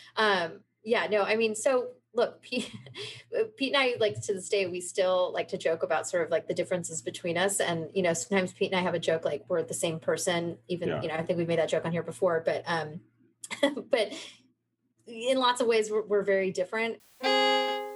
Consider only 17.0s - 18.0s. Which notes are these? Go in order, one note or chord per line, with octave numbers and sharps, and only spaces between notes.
C4 G#4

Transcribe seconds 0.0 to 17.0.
um yeah no i mean so look, Pete, Pete and I like to this day, we still like to joke about sort of like the differences between us. And, you know, sometimes Pete and I have a joke, like we're the same person, even, yeah. you know, I think we've made that joke on here before, but, um, but in lots of ways we're, we're very different.